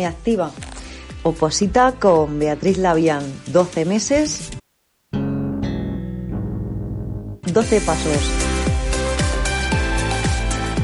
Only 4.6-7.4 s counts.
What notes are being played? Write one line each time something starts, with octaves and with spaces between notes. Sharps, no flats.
F#1 C#3 G#3 C#4
B1 E3 F#3
G1 G#2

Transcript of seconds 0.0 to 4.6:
Activa. Oposita con Beatriz Labián. 12 meses,